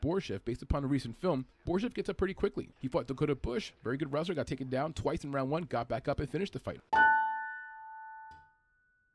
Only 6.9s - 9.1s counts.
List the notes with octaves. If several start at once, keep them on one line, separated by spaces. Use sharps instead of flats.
A5 F#6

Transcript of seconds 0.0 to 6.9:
Borshev, based upon a recent film, Borshev gets up pretty quickly. He fought Dakota Bush, very good wrestler, got taken down twice in round one, got back up and finished the fight.